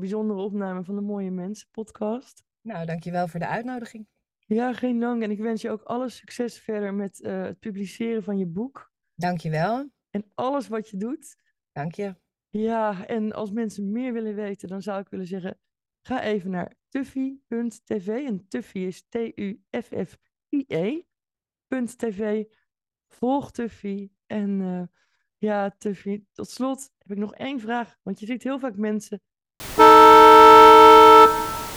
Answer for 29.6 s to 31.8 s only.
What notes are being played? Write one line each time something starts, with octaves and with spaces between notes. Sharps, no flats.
D#4 A4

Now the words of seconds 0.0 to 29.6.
bijzondere opname van de Mooie Mensen podcast. Nou, dankjewel voor de uitnodiging. Ja, geen dank. En ik wens je ook alle succes verder met uh, het publiceren van je boek. Dankjewel. En alles wat je doet. Dank je. Ja, en als mensen meer willen weten, dan zou ik willen zeggen, ga even naar tuffy.tv. En Tuffy is T-U-F-F-I-E.tv. Volg Tuffy. En uh, ja, Tuffy, tot slot heb ik nog één vraag. Want je ziet heel vaak mensen